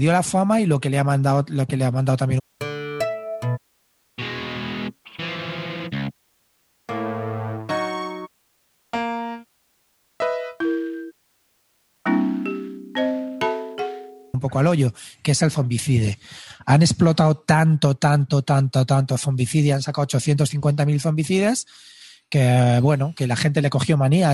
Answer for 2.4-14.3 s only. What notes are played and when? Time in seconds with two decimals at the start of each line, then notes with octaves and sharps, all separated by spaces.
2.61 D3
3.00 E5
3.42 B2
4.19 B2 G#3
5.19 E3 F3
5.92 C#2
6.89 A2 A#3
7.69 F#3 D#4 F#4 C#6
8.93 A#3
10.20 B4 D#5 E5
10.60 E4 A#4 G6
12.06 G3 A#3 C4 D4 E4
12.46 G4
12.95 C4 C5 D#5
13.41 F#4 A4 E5 A5 B5
13.78 G#4 F#5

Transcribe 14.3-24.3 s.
un poco al hoyo, que es el zombicide. Han explotado tanto, tanto, tanto, tanto zombicide, han sacado 850.000 zombicides, que bueno, que la gente le cogió manía.